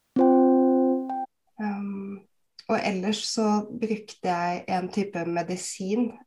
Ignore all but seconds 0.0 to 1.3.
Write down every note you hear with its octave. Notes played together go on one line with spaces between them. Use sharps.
C4 F4 C5 G5
G5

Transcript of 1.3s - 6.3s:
Um, og ellers så brukte jeg en type medisin